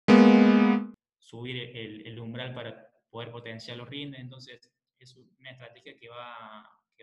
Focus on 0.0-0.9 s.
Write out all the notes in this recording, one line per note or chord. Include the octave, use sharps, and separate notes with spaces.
G#3 A#3 B3